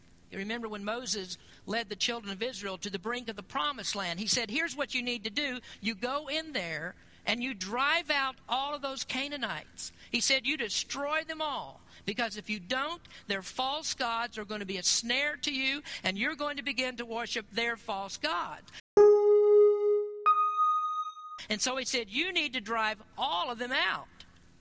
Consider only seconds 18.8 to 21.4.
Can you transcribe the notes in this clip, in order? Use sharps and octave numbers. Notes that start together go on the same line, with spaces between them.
G#4
D#6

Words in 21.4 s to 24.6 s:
And so he said, You need to drive all of them out.